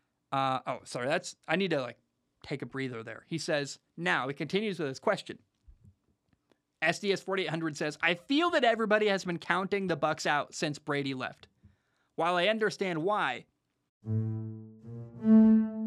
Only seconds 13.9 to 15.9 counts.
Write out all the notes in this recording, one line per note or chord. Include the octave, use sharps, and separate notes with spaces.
A2
A#2
A3